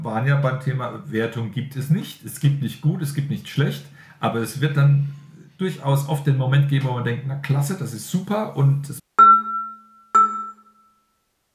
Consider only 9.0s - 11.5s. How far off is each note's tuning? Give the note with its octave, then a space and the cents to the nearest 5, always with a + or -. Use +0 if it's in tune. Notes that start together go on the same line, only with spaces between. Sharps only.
E6 +40
E6 +10